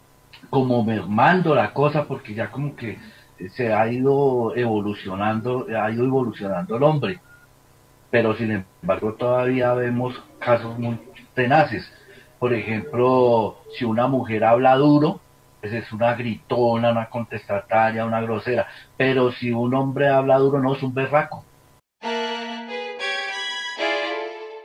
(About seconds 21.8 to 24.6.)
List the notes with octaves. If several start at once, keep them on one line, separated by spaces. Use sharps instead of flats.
A#3 A#4 E5 A5 F#6
G#4 B4
G4 C#5 G#6 D7
B5 G#6
E4 F4 G#4 D5 E5
A4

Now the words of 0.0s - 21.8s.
como mermando la cosa porque ya como que se ha ido evolucionando, ha ido evolucionando el hombre. Pero sin embargo todavía vemos casos muy tenaces. Por ejemplo, si una mujer habla duro, pues es una gritona, una contestataria, una grosera. Pero si un hombre habla duro, no es un berraco.